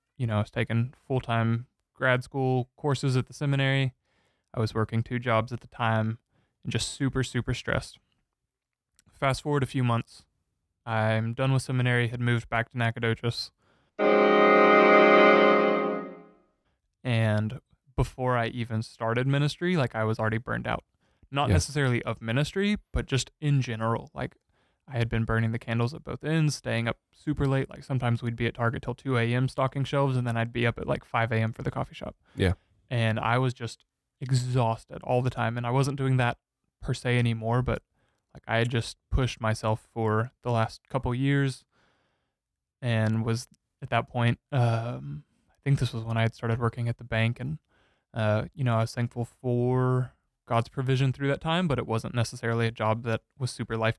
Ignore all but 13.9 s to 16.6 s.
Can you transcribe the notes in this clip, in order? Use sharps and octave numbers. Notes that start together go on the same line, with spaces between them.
F3 F#3 G#3 C4 C#4 D#4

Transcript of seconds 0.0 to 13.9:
you know, I was taking full time grad school courses at the seminary. I was working two jobs at the time and just super, super stressed. Fast forward a few months, I'm done with seminary, had moved back to Nacogdoches,